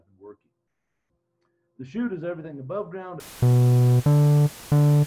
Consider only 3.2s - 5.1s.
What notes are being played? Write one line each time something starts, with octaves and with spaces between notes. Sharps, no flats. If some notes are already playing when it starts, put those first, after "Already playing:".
B2
D3
D3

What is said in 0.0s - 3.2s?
and working. The shoot is everything above ground.